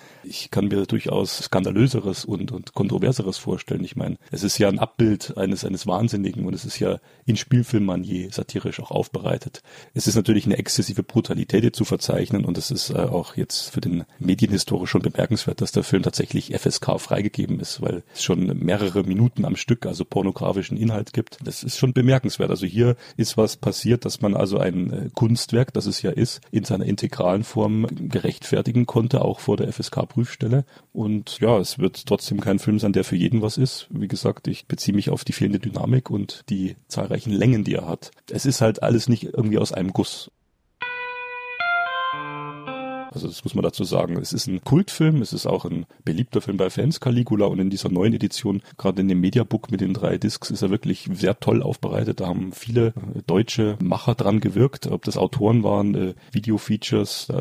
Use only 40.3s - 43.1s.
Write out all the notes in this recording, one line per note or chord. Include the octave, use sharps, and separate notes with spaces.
B4
F5
C5
D3
C4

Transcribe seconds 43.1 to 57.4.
Also das muss man dazu sagen. Es ist ein Kultfilm, es ist auch ein beliebter Film bei Fans, Caligula. Und in dieser neuen Edition, gerade in dem Mediabook mit den drei Discs, ist er wirklich sehr toll aufbereitet. Da haben viele äh, deutsche Macher dran gewirkt, ob das Autoren waren, äh, Video-Features, da